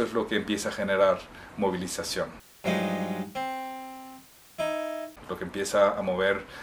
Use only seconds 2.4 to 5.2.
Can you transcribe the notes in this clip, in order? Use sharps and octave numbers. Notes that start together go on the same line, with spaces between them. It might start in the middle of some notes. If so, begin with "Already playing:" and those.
G2 F3 F#3 G#3 D#4
C4
D#4 E4